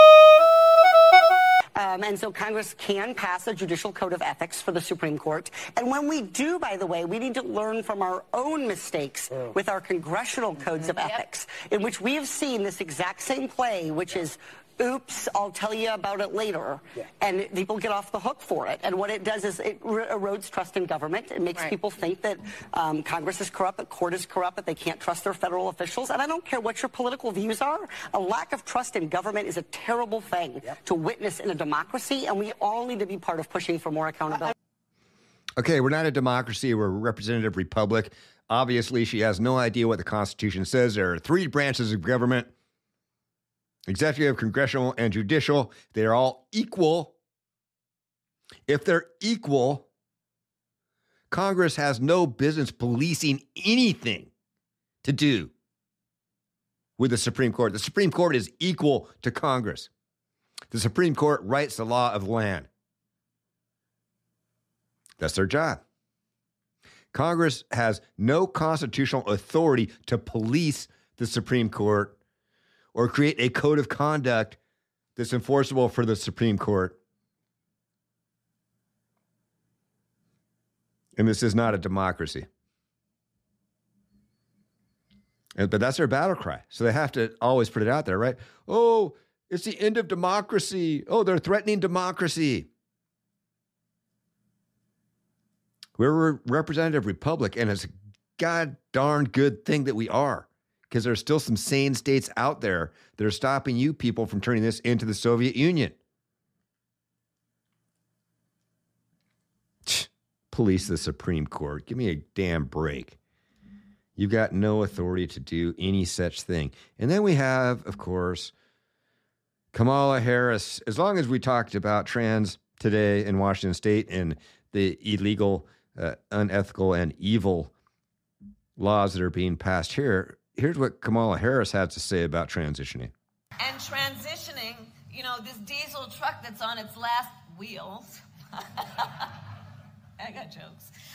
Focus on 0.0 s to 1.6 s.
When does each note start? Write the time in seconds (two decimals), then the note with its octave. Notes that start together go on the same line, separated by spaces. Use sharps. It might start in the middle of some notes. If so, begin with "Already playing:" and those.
Already playing: D#5
0.39 E5
0.76 E5
0.84 F#5
0.93 E5
1.12 F#5
1.21 E5
1.30 F#5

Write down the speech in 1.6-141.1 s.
Um, and so Congress can pass a judicial code of ethics for the Supreme Court. And when we do, by the way, we need to learn from our own mistakes mm. with our congressional codes mm-hmm. of ethics, yep. in which we have seen this exact same play, which is oops, I'll tell you about it later. Yeah. And people get off the hook for it. And what it does is it erodes trust in government. It makes right. people think that um, Congress is corrupt, that court is corrupt, that they can't trust their federal officials. And I don't care what your political views are. A lack of trust in government is a terrible thing yep. to witness in a democracy. And we all need to be part of pushing for more accountability. Okay, we're not a democracy. We're a representative republic. Obviously, she has no idea what the Constitution says. There are three branches of government executive, congressional, and judicial, they're all equal. If they're equal, Congress has no business policing anything to do with the Supreme Court. The Supreme Court is equal to Congress. The Supreme Court writes the law of the land. That's their job. Congress has no constitutional authority to police the Supreme Court or create a code of conduct that's enforceable for the Supreme Court. And this is not a democracy. But that's their battle cry. So they have to always put it out there, right? Oh, it's the end of democracy. Oh, they're threatening democracy. We're a representative republic, and it's a god darn good thing that we are because there's still some sane states out there that are stopping you people from turning this into the Soviet Union. Police the Supreme Court. Give me a damn break. You've got no authority to do any such thing. And then we have, of course, Kamala Harris. As long as we talked about trans today in Washington state and the illegal, uh, unethical, and evil laws that are being passed here, here's what Kamala Harris has to say about transitioning. And transitioning, you know, this diesel truck that's on its last wheels. I got jokes.